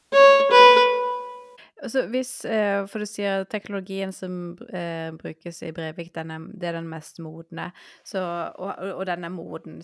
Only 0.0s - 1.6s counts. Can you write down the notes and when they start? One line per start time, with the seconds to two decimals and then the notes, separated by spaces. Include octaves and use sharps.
0.13 C#5
0.51 B4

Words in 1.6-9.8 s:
Altså hvis, eh, for du sier teknologien som eh, brukes i Brevik, den er, det er den mest modne, så, og, og, den er moden.